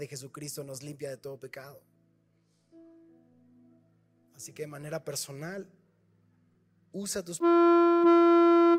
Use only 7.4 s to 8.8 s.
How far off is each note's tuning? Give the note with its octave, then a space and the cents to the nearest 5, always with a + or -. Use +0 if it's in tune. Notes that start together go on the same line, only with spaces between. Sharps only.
F4 -40
F4 -45